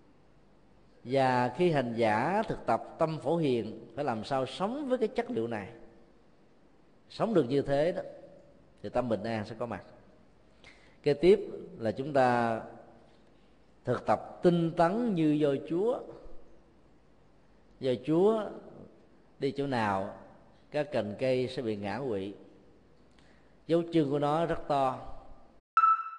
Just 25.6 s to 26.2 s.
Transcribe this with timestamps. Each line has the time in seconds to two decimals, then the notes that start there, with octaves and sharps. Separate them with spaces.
25.77 E6